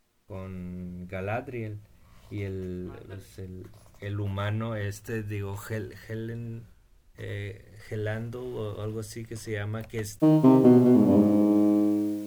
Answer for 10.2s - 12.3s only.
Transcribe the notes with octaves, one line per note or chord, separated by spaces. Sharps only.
D#3
C3
B2
B2
G#2
G2
G#2